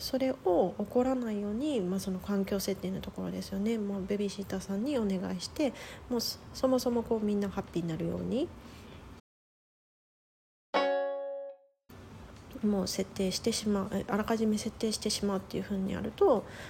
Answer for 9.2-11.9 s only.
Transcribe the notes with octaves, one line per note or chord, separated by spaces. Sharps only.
C#4 F#4 C#5